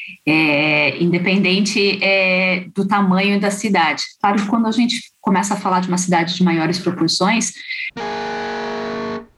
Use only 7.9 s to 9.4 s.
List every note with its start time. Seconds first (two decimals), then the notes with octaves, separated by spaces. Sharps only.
7.97 A#3 G#4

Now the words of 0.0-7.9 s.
É, independente é, do tamanho da cidade. Claro que quando a gente começa a falar de uma cidade de maiores proporções,